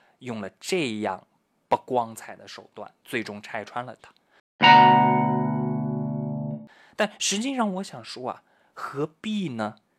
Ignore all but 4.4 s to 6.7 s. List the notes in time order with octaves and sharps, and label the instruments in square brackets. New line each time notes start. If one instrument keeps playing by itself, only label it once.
[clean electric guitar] D2 B2 F#5 A#5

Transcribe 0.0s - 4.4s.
用了这样不光彩的手段，最终拆穿了他。